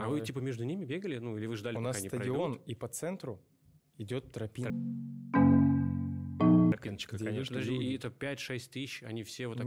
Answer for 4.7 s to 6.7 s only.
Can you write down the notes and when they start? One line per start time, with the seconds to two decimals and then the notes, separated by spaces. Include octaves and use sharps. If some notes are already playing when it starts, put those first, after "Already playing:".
Already playing: C#3 F#3 A#3
5.34 F#2 C#3 F#3 A#3 C#4
6.40 A#2 F3 B3 D#4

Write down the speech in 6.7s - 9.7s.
Тропиночка, где конечно. люди. и это 5-6 тысяч, они все вот так...